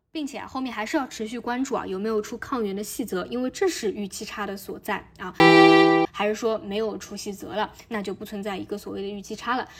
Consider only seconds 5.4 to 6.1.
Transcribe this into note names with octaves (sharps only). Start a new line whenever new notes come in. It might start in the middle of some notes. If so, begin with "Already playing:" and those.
Already playing: E3 E4 G4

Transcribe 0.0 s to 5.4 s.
并且，后面还是要持续关注啊，有没有出抗原的细则，因为这是预期差的所在啊。